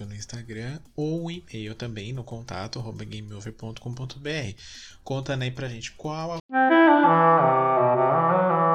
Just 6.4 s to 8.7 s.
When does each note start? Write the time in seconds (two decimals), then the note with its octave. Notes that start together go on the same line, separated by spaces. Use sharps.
6.52 C4
6.70 E4
6.88 D4
7.07 E3
7.41 C3
7.78 B2
7.96 C3
8.15 E3
8.32 F#3
8.50 E3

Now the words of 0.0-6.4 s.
ou no Instagram, ou um e-mail também no contato arroba gameover.com.br. Conta aí pra gente qual